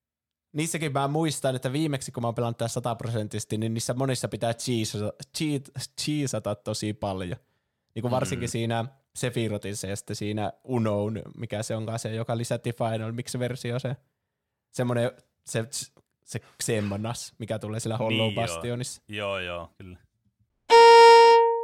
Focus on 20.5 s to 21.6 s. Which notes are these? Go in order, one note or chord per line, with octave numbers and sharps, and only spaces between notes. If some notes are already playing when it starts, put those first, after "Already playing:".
A#4